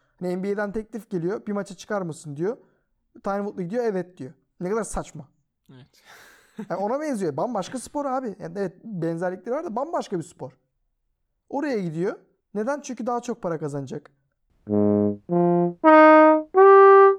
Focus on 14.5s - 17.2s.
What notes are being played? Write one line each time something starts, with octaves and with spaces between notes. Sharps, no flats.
G#2
F3
D#4
G4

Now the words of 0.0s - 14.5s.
Hani NBA'den teklif geliyor. Bir maça çıkar mısın diyor. Tyron Woodley diyor evet diyor. Ne kadar saçma. Evet. Yani ona benziyor. Bambaşka spor abi. Yani evet benzerlikleri var da bambaşka bir spor. Oraya gidiyor. Neden? Çünkü daha çok para kazanacak.